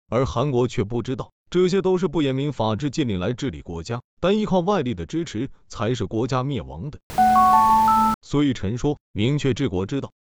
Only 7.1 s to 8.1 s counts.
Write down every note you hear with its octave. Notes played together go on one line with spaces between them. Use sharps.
A3 F#5
C#6
A3
A5
A3 A5
E6
A3